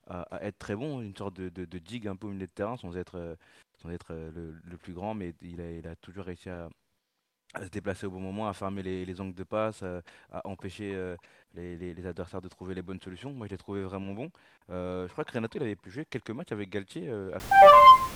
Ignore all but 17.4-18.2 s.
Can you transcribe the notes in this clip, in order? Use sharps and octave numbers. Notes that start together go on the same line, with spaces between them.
G5
D5
C6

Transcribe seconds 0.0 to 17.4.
être très bon, une sorte de, de, digue un peu au milieu de terrain sans être... sans être le, le plus grand, mais il a, il a toujours réussi à, à se déplacer au bon moment, à fermer les, les angles de passe, à, à empêcher euh, les, les- les adversaires de trouver les bonnes solutions. Moi, je l'ai trouvé vraiment bon. Euh, je crois que Renato, il avait pu jouer quelques matchs avec Galtier euh, à